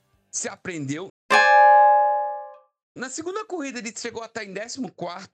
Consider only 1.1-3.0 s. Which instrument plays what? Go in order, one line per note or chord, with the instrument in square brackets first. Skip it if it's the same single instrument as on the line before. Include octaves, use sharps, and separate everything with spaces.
[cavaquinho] C5 D5 G#5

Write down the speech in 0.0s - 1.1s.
se aprendeu.